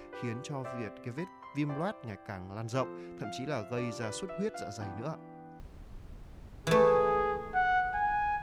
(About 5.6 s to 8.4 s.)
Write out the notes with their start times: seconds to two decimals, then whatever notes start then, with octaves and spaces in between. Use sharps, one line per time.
6.67 E3 A3 G#4
7.54 F#5
7.94 G#5